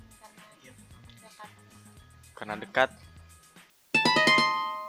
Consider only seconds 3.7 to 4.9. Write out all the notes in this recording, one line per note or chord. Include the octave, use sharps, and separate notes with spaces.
A5
B5
D#5
C6
C6